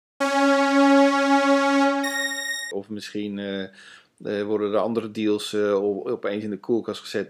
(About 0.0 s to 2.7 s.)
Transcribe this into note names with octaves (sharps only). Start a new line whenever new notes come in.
C#4
A#6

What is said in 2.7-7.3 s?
Of misschien worden er andere deals eh, op- opeens in de koelkast gezet...